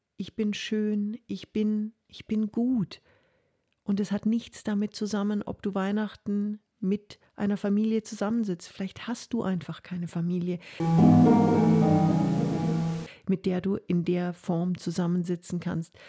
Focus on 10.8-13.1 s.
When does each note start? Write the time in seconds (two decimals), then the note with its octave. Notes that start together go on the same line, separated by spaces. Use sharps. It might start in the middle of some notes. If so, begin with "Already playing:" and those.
Already playing: E3
10.97 G#2 B3 B4
11.25 E3 A#3 A#4
11.48 A#4
11.54 E3 A3 A4
11.81 G2 D#3 D#4
12.05 D#4
12.09 C#3 E3 E4
12.37 A#3
12.51 E3 E4
12.65 A#3